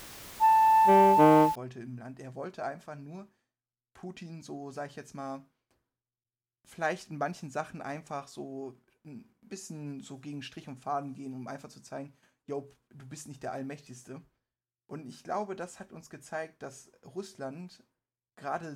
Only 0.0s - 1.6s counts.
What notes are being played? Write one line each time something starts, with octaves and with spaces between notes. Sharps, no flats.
A5
G3
D#3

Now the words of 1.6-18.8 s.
wollte im Land. Er wollte einfach nur Putin so, sag ich jetzt mal, vielleicht in manchen Sachen einfach so ein bisschen so gegen Strich und Faden gehen, um einfach zu zeigen, jo, du bist nicht der Allmächtigste. Und ich glaube, das hat uns gezeigt, dass Russland gerade